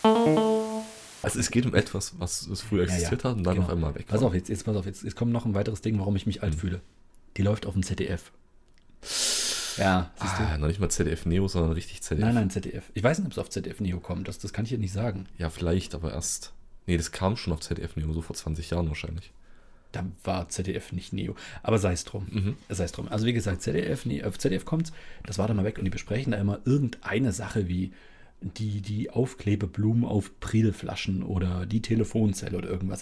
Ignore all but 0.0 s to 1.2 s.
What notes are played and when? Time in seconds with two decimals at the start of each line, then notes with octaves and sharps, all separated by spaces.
0.04 A3
0.15 A#3
0.26 D#3
0.37 A3